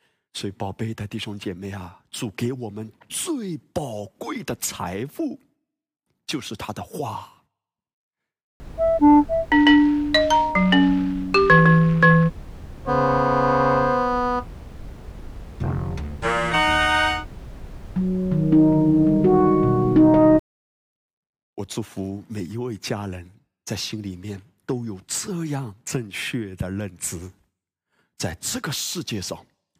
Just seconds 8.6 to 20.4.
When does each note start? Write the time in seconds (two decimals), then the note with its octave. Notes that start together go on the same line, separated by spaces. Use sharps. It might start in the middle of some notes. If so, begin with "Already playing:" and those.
8.79 E5
9.00 D4
9.30 E5
9.52 D4
9.67 D4
10.14 D#5
10.30 A#5
10.55 F#3
10.72 C#4
11.34 G4
11.50 E3
11.66 E3
12.02 E3
12.87 C#3 B3 C5
15.60 F1 D3
15.97 D2
16.22 A#2 E3
16.52 D#4 F#5
16.67 D#2
17.96 F#3
18.32 D#3
18.52 D#4
18.72 D3
19.07 G3
19.24 F#4
19.63 B2
19.96 D#4
20.14 D#5